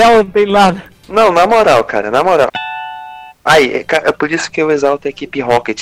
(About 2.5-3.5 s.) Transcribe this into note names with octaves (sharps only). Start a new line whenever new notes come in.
F#5 A5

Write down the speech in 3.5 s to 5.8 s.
Aí, é, é por isso que eu exalto a equipe Rocket.